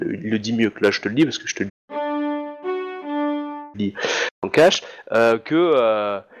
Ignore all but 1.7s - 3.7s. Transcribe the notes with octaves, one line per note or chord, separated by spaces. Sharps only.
D4
F#4
D4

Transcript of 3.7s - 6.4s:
dis en cash, que